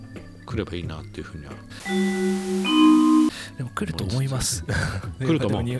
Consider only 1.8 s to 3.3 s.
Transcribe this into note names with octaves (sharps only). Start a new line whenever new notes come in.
G3 F#4
B3 D#4 C6